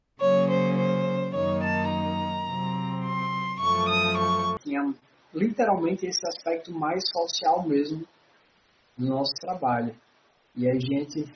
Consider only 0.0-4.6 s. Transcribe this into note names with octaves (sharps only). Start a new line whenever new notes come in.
C#3 F#3 A#3 C#4 C#5
C5
C5
F#2 D#3 A#3 D#4 C#5
A5
A#5
C3 F#3 C4
C6
F#2 F3 A3 C#6
D#6
C#6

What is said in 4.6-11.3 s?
tinha literalmente esse aspecto mais social mesmo do nosso trabalho. E a gente